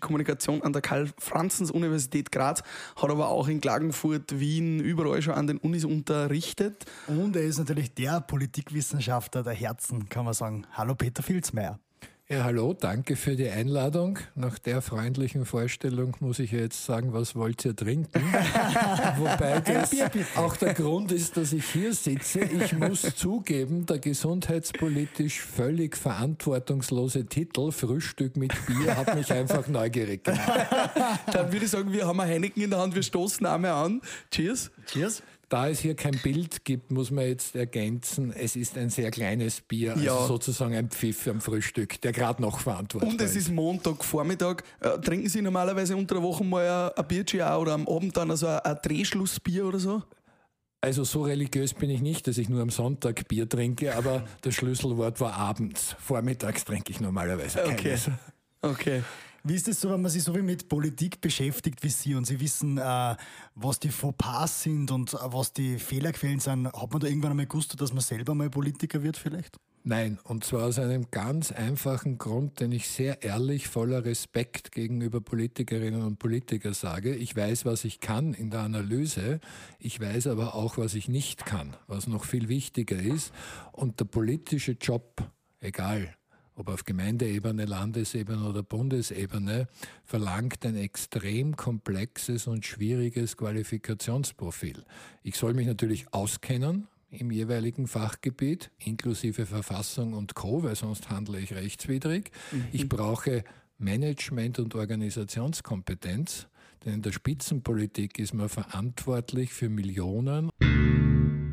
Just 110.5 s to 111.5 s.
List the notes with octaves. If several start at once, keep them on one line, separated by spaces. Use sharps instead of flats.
D2 B2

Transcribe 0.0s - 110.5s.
Kommunikation an der Karl-Franzens-Universität Graz, hat aber auch in Klagenfurt, Wien, überall schon an den Unis unterrichtet. Und er ist natürlich der Politikwissenschaftler der Herzen, kann man sagen. Hallo Peter Filzmeier. Ja, hallo, danke für die Einladung. Nach der freundlichen Vorstellung muss ich jetzt sagen, was wollt ihr trinken? Wobei das auch der Grund ist, dass ich hier sitze. Ich muss zugeben, der gesundheitspolitisch völlig verantwortungslose Titel Frühstück mit Bier hat mich einfach neugierig gemacht. Dann würde ich sagen, wir haben ein Heineken in der Hand, wir stoßen einmal an. Cheers. Cheers. Da es hier kein Bild gibt, muss man jetzt ergänzen, es ist ein sehr kleines Bier, also ja. sozusagen ein Pfiff am Frühstück, der gerade noch verantwortlich ist. Und es ist Montagvormittag. Äh, trinken Sie normalerweise unter der Woche mal ein Bierchen oder am Abend dann also ein Drehschlussbier oder so? Also so religiös bin ich nicht, dass ich nur am Sonntag Bier trinke, aber das Schlüsselwort war abends. Vormittags trinke ich normalerweise keines. Okay. okay. Wie ist es so, wenn man sich so wie mit Politik beschäftigt wie Sie und Sie wissen, äh, was die Fauxpas sind und äh, was die Fehlerquellen sind? Hat man da irgendwann einmal gewusst, dass man selber mal Politiker wird vielleicht? Nein, und zwar aus einem ganz einfachen Grund, den ich sehr ehrlich, voller Respekt gegenüber Politikerinnen und Politikern sage. Ich weiß, was ich kann in der Analyse, ich weiß aber auch, was ich nicht kann, was noch viel wichtiger ist. Und der politische Job, egal ob auf Gemeindeebene, Landesebene oder Bundesebene, verlangt ein extrem komplexes und schwieriges Qualifikationsprofil. Ich soll mich natürlich auskennen im jeweiligen Fachgebiet, inklusive Verfassung und Co., weil sonst handle ich rechtswidrig. Mhm. Ich brauche Management- und Organisationskompetenz. Denn in der Spitzenpolitik ist man verantwortlich für Millionen,